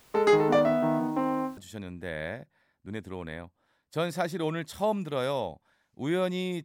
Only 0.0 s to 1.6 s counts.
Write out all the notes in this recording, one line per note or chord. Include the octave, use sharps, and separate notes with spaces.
G#3 A4
G#4
D#3
A4
B3 D5
B3 E5
D#3
D#3
C4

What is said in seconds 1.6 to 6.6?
주셨는데 눈에 들어오네요. 전 사실 오늘 처음 들어요. 우연히